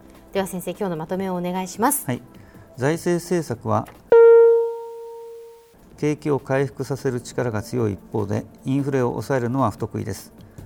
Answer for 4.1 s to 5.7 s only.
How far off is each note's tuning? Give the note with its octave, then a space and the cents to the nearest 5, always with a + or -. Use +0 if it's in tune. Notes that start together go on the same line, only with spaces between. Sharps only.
A#4 -15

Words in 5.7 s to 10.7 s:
景気を回復させる力が強い一方でインフレを抑えるのは不得意です。